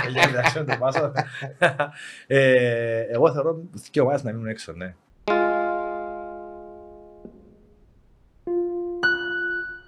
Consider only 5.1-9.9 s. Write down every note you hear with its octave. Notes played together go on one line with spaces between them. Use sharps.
G#3 F4
F4
F#6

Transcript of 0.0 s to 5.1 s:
εντάξει, να το πάσω. Ε, Εγώ θεωρώ και ομάδες να μείνουν έξω, ναι.